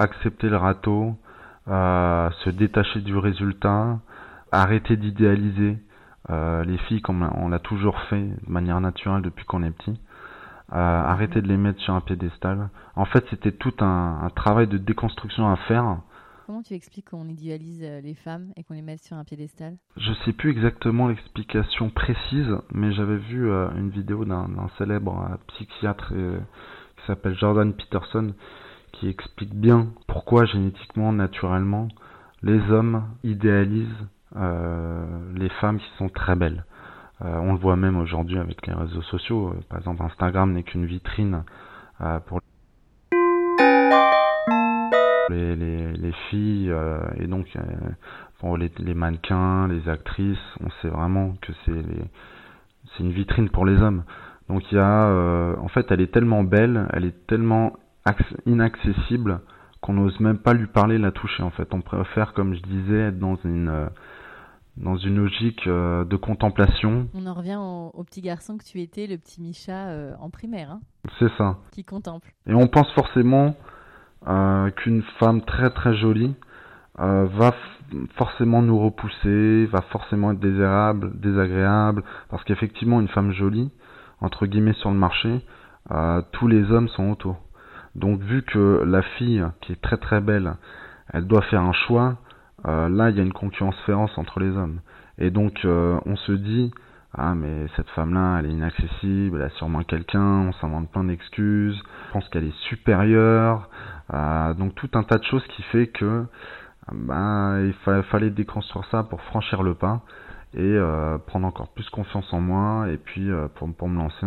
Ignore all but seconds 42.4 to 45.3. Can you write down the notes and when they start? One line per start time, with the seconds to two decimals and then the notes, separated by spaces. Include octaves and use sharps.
43.12 F4
43.58 C#4 B4 G5 G#5 A6
43.91 D#5 G5 C6 D6
44.12 D#5
44.47 A#3 A5
44.92 B4 D#5 E5 D#6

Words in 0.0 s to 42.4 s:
accepter le râteau, se détacher du résultat, arrêter d'idéaliser, euh, les filles, comme on l'a toujours fait de manière naturelle depuis qu'on est petit, euh, arrêter de les mettre sur un piédestal. En fait, c'était tout un, un, travail de déconstruction à faire. Comment tu expliques qu'on idéalise euh, les femmes et qu'on les met sur un piédestal? Je sais plus exactement l'explication précise, mais j'avais vu euh, une vidéo d'un célèbre euh, psychiatre qui s'appelle Jordan Peterson qui explique bien pourquoi génétiquement, naturellement, les hommes idéalisent les femmes qui sont très belles. Euh, on le voit même aujourd'hui avec les réseaux sociaux. Euh, par exemple, Instagram n'est qu'une vitrine pour